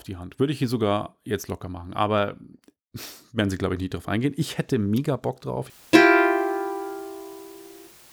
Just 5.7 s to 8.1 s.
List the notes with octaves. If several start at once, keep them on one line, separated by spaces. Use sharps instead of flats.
E4 F4 G4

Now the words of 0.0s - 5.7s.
die Hand. Würde ich hier sogar jetzt locker machen. Aber werden sie, glaube ich, nicht drauf eingehen. Ich hätte mega Bock drauf.